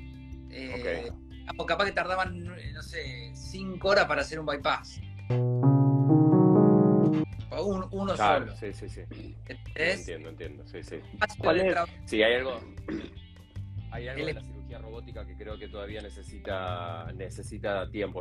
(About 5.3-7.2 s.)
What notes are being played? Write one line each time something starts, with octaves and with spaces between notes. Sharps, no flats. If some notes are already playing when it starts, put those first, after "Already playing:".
Already playing: B2
C#3
D#3
F#3
G#3
D#3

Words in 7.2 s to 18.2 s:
uno solo. Sí, sí, sí. Entiendo, entiendo. Sí, sí. Sí, hay algo. Hay algo de la cirugía robótica que creo que todavía necesita, necesita tiempo.